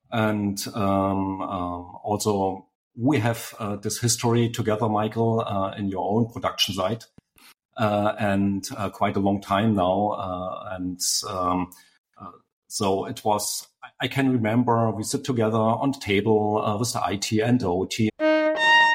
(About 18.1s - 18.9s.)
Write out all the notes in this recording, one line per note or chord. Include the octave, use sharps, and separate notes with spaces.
D#4
A#5